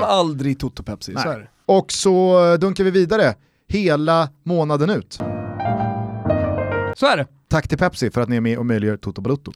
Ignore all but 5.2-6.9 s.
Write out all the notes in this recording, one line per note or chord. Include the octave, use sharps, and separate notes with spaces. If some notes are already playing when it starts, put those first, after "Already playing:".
Already playing: A1 G2 D3 F3 A#3 D#5
G5
A#1 A2 G3 F5
G5
G1 F2 D#3 A#3 D#5
D5
C5
A#4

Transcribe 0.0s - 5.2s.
aldrig Toto Pepsi, så. Och så eh, dunkar vi vidare hela månaden ut.